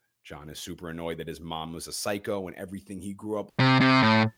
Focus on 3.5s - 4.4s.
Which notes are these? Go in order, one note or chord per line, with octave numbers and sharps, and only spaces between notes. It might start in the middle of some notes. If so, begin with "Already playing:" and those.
C3
C3
A2